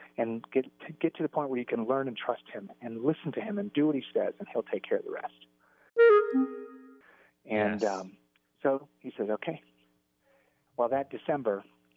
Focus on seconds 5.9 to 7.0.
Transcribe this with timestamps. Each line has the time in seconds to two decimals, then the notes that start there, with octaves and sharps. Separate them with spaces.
5.98 A#4
6.10 G#4
6.34 C4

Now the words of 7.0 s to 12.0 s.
And yes. um, so he says, okay. Well, that December,